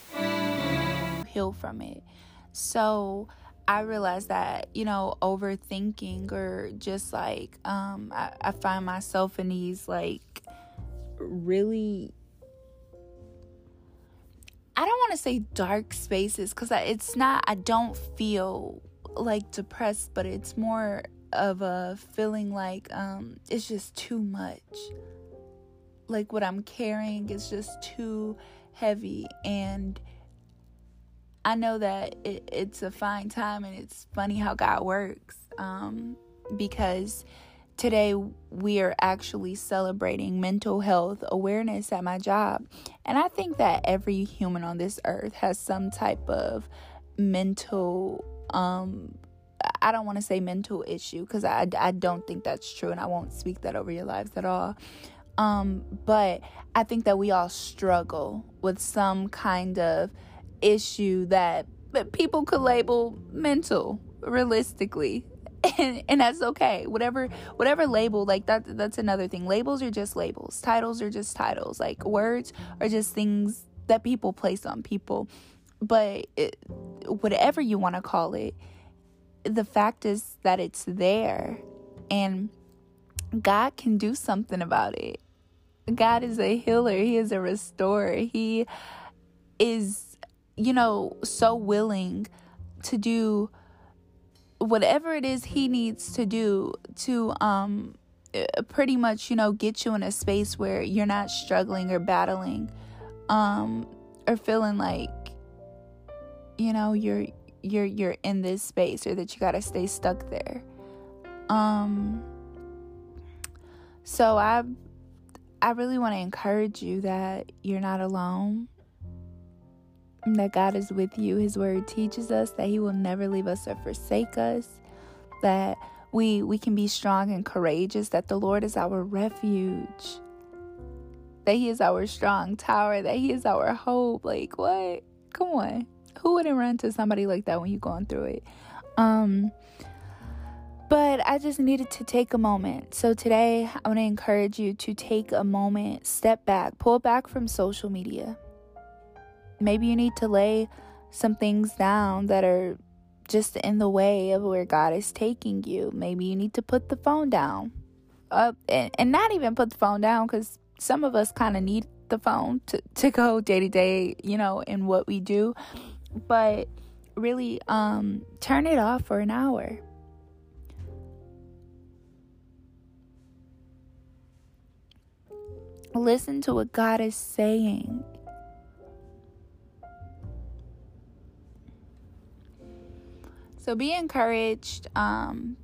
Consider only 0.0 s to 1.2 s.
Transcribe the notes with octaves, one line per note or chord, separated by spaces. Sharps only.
A2 G3 D4 E4
D2 C#3 F3 C#4 E4